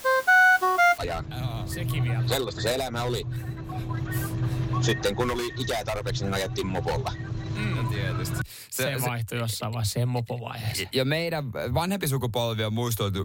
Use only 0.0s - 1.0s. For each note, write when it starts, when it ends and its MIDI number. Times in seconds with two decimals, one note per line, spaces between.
0.05 0.19 72
0.28 0.56 78
0.62 0.76 66
0.78 0.92 77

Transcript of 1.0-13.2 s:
ajan. Sekin vielä. Sellaista se elämä oli. Sitten kun oli ikää tarpeeksi, niin ajettiin mopolla. No tietysti. Se, se vaihtui jossain vaiheessa siihen mopovaiheeseen. Ja meidän vanhempi sukupolvi on muistoitu,